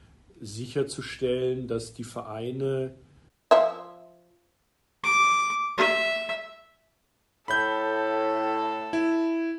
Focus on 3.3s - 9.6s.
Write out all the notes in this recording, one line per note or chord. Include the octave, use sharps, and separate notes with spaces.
F3 E5
D6
E5
A2 A4 B5 G6
E4